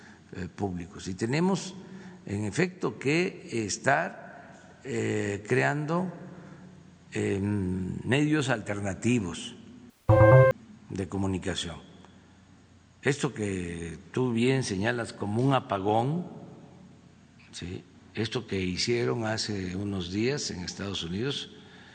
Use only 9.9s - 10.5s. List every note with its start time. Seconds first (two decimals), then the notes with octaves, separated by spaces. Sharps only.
10.09 A2 C5
10.20 A2
10.31 C3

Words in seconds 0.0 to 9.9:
eh, públicos. Y tenemos, en efecto, que estar creando medios alternativos